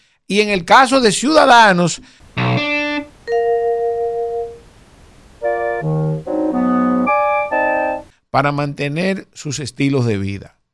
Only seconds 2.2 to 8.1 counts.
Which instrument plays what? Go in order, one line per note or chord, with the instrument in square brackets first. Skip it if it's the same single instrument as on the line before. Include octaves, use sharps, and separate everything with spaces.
[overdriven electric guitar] B1
D4
[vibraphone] A#4 F5
[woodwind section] F4 A#4 D5
D#2 D#3
F#3 C4 D4 D#4
G#2 F#3 B3
D5 G#5 D6
C4 D#4 D5 G5 A5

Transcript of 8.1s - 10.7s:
para mantener sus estilos de vida.